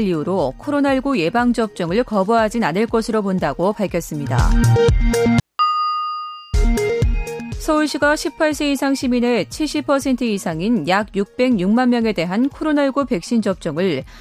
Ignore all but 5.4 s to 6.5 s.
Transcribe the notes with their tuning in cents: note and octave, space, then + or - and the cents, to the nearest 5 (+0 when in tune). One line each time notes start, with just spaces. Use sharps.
D#6 -20